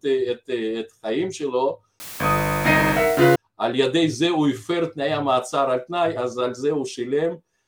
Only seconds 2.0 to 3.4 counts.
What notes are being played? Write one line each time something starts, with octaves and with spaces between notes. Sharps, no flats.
G1 D#6
G1 C2 D#4 A#6 C7 D#7
A#4 E5 F#5
C#3 F4 B4 F#6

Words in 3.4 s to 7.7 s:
על ידי זה הוא הפר תנאי המעצר על תנאי אז על זה הוא שילם